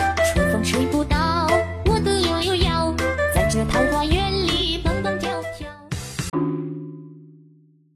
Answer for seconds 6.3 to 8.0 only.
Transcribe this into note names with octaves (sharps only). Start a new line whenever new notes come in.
D#3 C#4 D4 F4 F#4